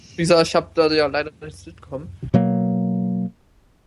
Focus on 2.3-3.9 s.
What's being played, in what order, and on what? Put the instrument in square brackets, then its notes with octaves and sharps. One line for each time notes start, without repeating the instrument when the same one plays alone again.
[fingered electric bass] B2 F#3 A#3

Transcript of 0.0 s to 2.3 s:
Wie gesagt, ich habe da ja leider nichts mitbekommen.